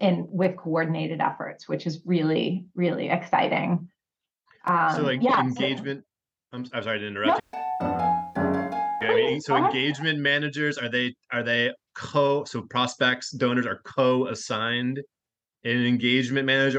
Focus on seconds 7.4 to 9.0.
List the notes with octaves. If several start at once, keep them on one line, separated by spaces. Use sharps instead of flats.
F#5 A5
F2 F3 B3 D4 F#5 A5
F5 G#5
F#1 F#2 D3 G#3 D4 C#5 F5
C#5 F5
F5 G#5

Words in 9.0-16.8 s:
no, you. I mean, so engagement managers are they are they co so prospects donors are co-assigned an engagement manager